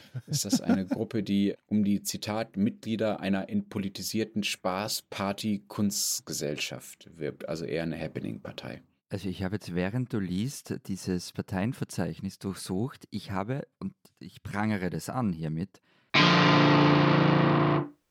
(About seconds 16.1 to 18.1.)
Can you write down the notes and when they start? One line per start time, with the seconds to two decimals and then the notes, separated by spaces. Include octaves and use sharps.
16.16 D3 F3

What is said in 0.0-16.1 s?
Ist das eine Gruppe, die um die Zitat Mitglieder einer entpolitisierten Spaß-Party-Kunstgesellschaft wirbt, also eher eine Happening-Partei. Also ich habe jetzt, während du liest, dieses Parteienverzeichnis durchsucht. Ich habe, und ich prangere das an hiermit,